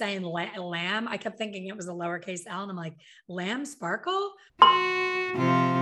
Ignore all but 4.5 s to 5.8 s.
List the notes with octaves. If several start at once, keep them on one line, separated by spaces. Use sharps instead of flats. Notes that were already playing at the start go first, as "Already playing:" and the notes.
F#4 C6
C3 F3 F4